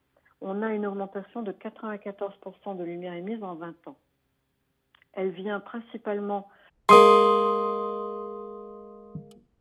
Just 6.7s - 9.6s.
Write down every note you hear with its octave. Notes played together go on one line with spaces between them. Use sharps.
G#3 A#3 C6 D#6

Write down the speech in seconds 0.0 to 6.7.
on a une augmentation de 94% de lumière émise en 20 ans. Elle vient principalement